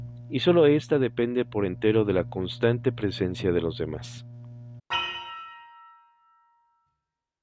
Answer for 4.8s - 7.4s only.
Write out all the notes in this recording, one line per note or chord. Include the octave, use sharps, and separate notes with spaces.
A#5 E6 A#6 D#7 F7 F#7